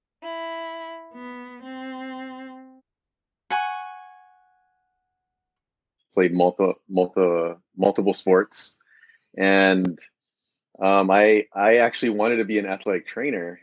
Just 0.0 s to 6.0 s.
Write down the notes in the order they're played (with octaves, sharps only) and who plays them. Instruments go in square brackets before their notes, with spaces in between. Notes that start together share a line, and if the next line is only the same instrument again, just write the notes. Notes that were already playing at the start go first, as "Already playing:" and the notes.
[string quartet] E4
B3
C4
[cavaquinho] F#5 G#5 C#6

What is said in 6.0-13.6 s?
played multi, multi, multiple sports, and um, I I actually wanted to be an athletic trainer,